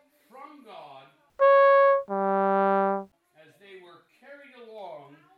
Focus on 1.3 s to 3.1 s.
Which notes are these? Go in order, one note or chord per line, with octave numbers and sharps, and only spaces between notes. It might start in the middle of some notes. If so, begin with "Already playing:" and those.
C#5
G3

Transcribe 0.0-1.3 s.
from God